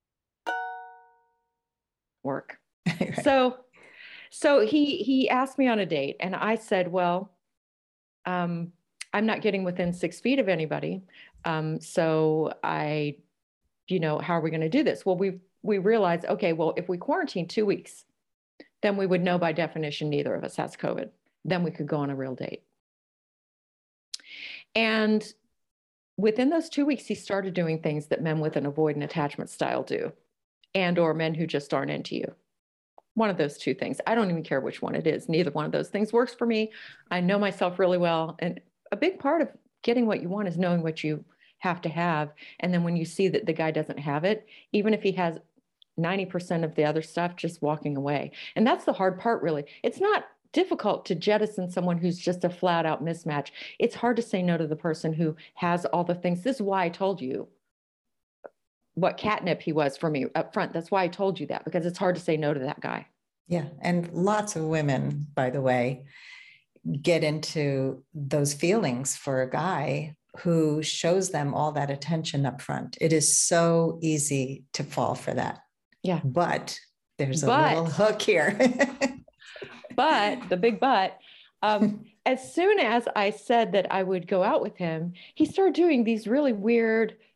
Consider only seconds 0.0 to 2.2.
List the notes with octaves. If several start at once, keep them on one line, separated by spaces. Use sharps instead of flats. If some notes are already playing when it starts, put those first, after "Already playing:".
A#4 F#5